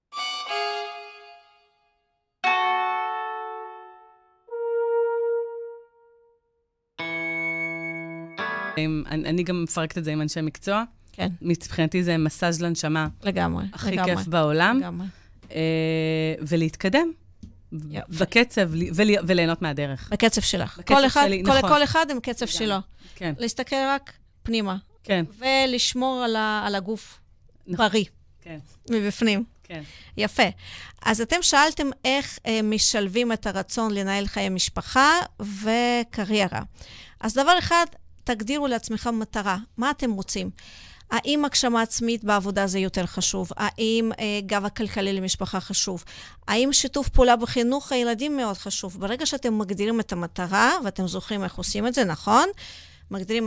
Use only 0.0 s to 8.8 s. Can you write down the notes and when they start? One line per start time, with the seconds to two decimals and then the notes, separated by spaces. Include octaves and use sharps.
0.14 F#5 D6
0.48 G#4 F5
2.44 F#4 A4
4.50 A#4
7.00 E3 C#7
8.39 G3 A3 B3 G#6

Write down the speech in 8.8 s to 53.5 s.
עם... אני, אני גם מפרקת את זה עם אנשי מקצוע. כן, מבחינתי זה מסאז' לנשמה לגמרי. הכי לגמרי, כיף בעולם. לגמרי. אה, ולהתקדם. יופי. בקצב, לי- ול, וליהנות מהדרך. בקצב שלך. בקצב כל אחד, שלי, כל, נכון. כל אחד עם קצב שלו. כן, להסתכל רק פנימה, כן, ולשמור על, ה, על הגוף נכון. בריא, כן, מבפנים. כן. יפה. אז אתם שאלתם איך אה, משלבים את הרצון לנהל חיי משפחה וקריירה. אז דבר אחד, תגדירו לעצמכם מטרה, מה אתם רוצים? האם הגשמה עצמית בעבודה זה יותר חשוב? האם אה, גב הכלכלי למשפחה חשוב? האם שיתוף פעולה בחינוך הילדים מאוד חשוב? ברגע שאתם מגדירים את המטרה, ואתם זוכרים איך עושים את זה, נכון? מגדירים